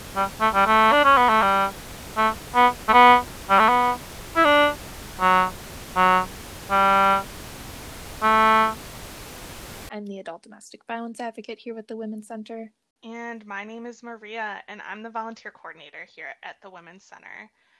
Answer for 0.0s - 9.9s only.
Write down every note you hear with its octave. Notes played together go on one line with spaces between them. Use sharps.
G3
A3
G3
A3
D4
C#4
B3
A3
G3
A3
B3
A3
B3
G3
A3
B3
E4
D4
F#3
F#3
G3
A3